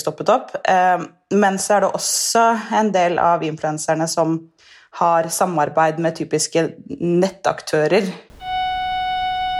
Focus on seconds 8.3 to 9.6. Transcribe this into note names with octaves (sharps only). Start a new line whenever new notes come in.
F#5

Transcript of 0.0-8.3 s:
stoppet opp. Eh, men så er det også en del av influenserne som har samarbeid med typiske nettaktører.